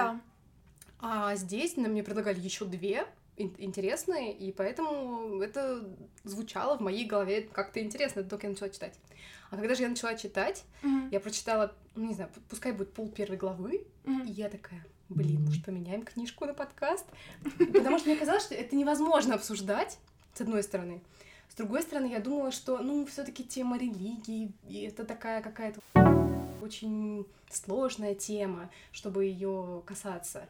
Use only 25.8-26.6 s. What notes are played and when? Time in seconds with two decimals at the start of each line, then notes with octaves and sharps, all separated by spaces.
25.95 E2 B2 F#3 A3 D4 F#4
26.05 C#4 E4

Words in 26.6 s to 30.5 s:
очень сложная тема, чтобы ее касаться.